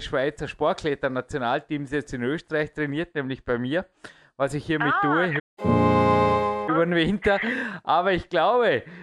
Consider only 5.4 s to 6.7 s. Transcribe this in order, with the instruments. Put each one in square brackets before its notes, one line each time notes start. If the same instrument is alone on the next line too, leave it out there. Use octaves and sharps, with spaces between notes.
[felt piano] F2 A#2 D3 [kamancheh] G#3 C5